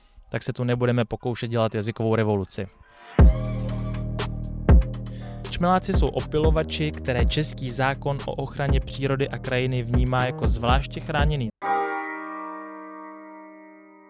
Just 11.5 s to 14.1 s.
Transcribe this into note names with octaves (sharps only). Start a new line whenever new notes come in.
G3 D#4 A#4 C#6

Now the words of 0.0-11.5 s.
tak se tu nebudeme pokoušet dělat jazykovou revoluci. Čmeláci jsou opilovači, které český zákon o ochraně přírody a krajiny vnímá jako zvláště chráněný